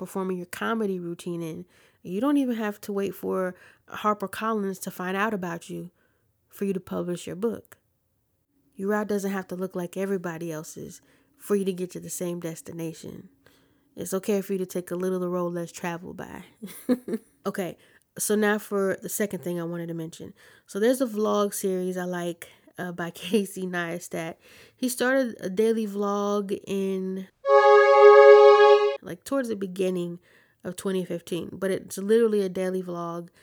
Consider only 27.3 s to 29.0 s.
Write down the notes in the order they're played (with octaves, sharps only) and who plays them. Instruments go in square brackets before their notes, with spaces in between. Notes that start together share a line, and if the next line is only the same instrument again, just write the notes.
[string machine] G#4 C#5